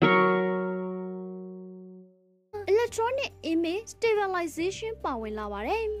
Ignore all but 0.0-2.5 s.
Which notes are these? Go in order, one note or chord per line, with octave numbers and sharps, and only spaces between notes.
F#3 A#4 C#6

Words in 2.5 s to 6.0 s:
electronic image stabilization ပါဝင်လာပါတယ်။